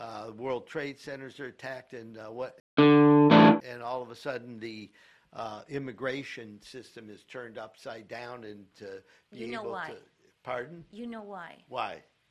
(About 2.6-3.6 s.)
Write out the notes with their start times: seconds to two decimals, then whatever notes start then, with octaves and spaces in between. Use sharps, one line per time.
2.78 D3
3.31 A2 E3 D4